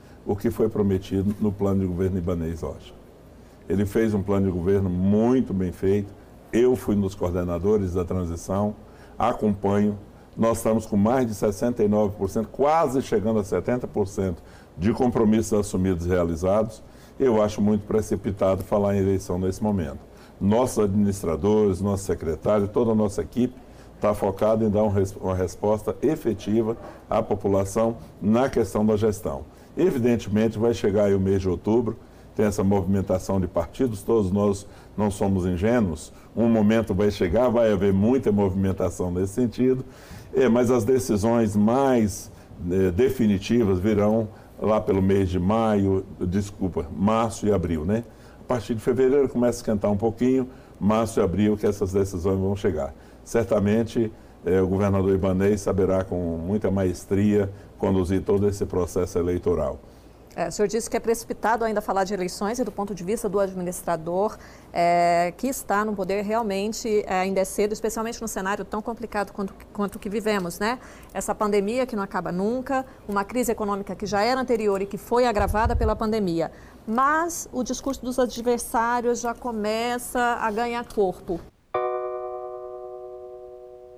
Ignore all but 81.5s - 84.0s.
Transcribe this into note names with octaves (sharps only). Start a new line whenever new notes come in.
F#4 B4 D#5 F#5 C6 D6